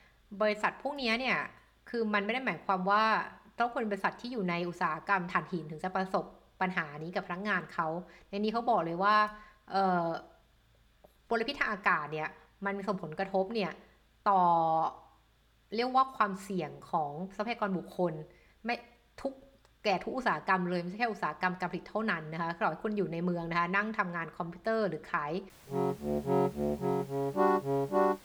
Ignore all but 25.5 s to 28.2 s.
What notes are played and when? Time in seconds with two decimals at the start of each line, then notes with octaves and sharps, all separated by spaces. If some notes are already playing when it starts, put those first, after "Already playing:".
25.68 C#3 F#3
25.96 D2
26.23 C#3 F#3
26.51 D2
26.79 C#3 F#3
27.06 C#3
27.34 G3 D4 F#4
27.61 C#3
27.89 G3 D4 F#4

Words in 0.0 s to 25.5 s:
บริษัทพวกนี้เนี่ยคือมันไม่ได้หมายความว่าต้องคนบริษัทที่อยู่ในอุตสาหกรรมถ่านหินถึงจะประสบปัญหานี้กับพนักงานเขาในนี้เขาบอกเลยว่าเอ่อมลพิษทางอากาศเนี่ยมันส่งผลกระทบเนี่ยต่อเรียกว่าความเสี่ยงของทรัพยากรบุคคลไม่ทุกแก่ทุกอุตสาหกรรมเลย ไม่ใช่แค่อุตสาหกรรมการผลิตเท่านั้นนะคะขอให้คุณอยู่ในเมืองนะคะนั่งทำงานคอมพิวเตอร์หรือขาย